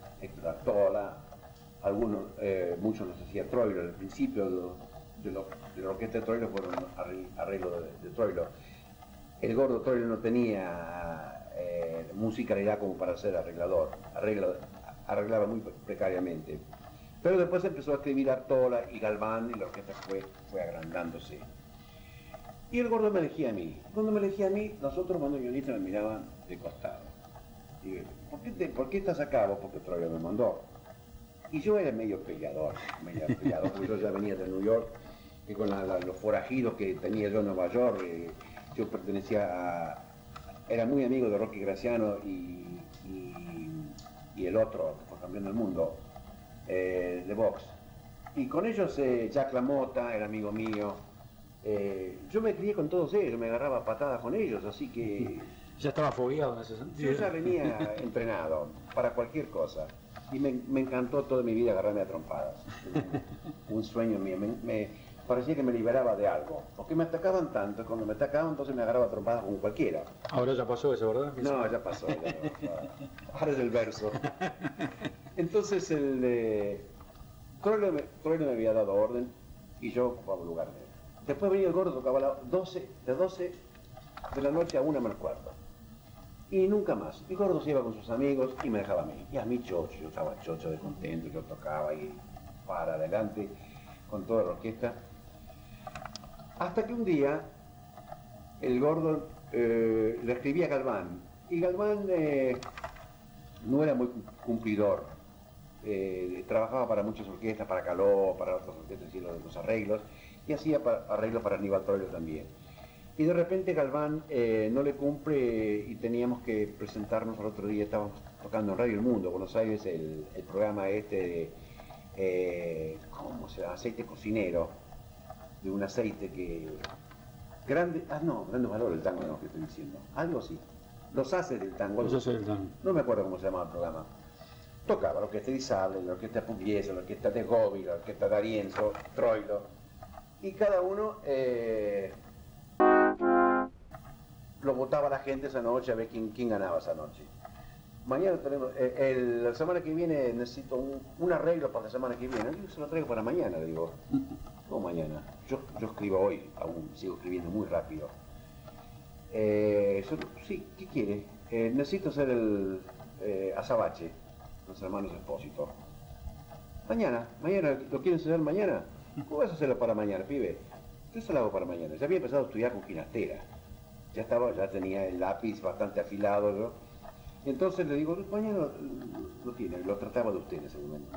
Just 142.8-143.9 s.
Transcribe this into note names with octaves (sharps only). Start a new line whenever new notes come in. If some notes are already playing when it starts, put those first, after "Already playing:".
Already playing: G#3 C4 D#4 F#4
G#3 C4 F4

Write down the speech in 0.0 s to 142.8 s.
Héctor Artola, algunos, eh, muchos los hacía Troilo. Al principio de, lo- de, la orquesta de Troilo fueron arre- arreglos de, Troilo. El gordo Troilo no tenía eh, musicalidad como para ser arreglador, arregla- arreglaba muy precariamente. Pero después empezó a escribir Artola y Galván y la orquesta fue, fue agrandándose. Y el gordo me elegía a mí. Cuando me elegía a mí, los otros bandoneonistas me miraban de costado. Y ¿por qué, te- ¿por qué estás acá vos? Porque Troilo me mandó. Y yo era medio peleador, medio peleador, porque yo ya venía de New York, y con la- la- los forajidos que tenía yo en Nueva York, eh, yo pertenecía a... Era muy amigo de Rocky Graciano y, y- y el otro, que fue campeón del mundo, eh, de box. Y con ellos, eh, Jack LaMotta era amigo mío. Eh, yo me crié con todos ellos, me agarraba patadas con ellos, así que Ya estaba fogueado en ese sentido. yo ya venía entrenado para cualquier cosa. Y me, me encantó toda mi vida agarrarme a trompadas. Un, sueño mío. Me, me parecía que me liberaba de algo. Porque me atacaban tanto, y cuando me atacaban entonces me agarraba a trompadas con cualquiera. Ahora ya pasó eso, ¿verdad? No, ya pasó. ya. Ahora es el verso. Entonces el eh, Troilo me, me había dado orden y yo ocupaba el lugar de él. Después venía el gordo, tocaba a las 12, de 12 de la noche a una menos cuarto. Y nunca más. El gordo se iba con sus amigos y me dejaba a mí. Y a mí chocho, yo estaba chocho de contento, yo tocaba y para adelante con toda la orquesta. Hasta que un día el gordo eh, le escribía a Galván. Y Galván eh, no era muy cumplidor. Eh, trabajaba para muchas orquestas, para Caló, para otras orquestas, y los, los arreglos, y hacía arreglos para Aníbal Troilo también. Y de repente Galván eh, no le cumple y teníamos que presentarnos al otro día, estábamos tocando en Radio El Mundo, Buenos Aires, el, el programa este de, eh, ¿cómo se llama? Aceite cocinero, de un aceite que... Grande, ah no, grande valor el tango no que estoy diciendo, algo así. Los haces del tango. algo Eso es el tan- no me acuerdo cómo se llamaba el programa. Tocaba la orquesta de Isable, la orquesta Pugliese, la orquesta de Gobi, la orquesta de Arienzo, Troilo. Y cada uno eh,